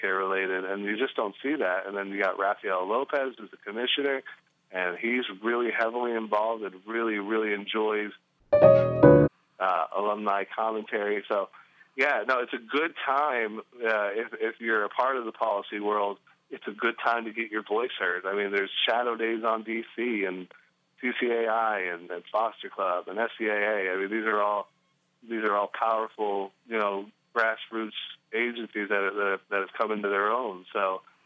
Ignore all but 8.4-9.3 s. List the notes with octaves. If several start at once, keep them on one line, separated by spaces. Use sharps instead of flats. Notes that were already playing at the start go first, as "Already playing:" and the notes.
D5
E1 C#5 D#5
D2 D3 F3 A3 B4 C#5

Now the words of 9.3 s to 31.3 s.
uh, alumni commentary. So, yeah, no, it's a good time uh, if if you're a part of the policy world. It's a good time to get your voice heard. I mean, there's shadow days on DC and CCAI and, and Foster Club and FCAA. I mean, these are all these are all powerful, you know, grassroots agencies that that, that have come into their own. So,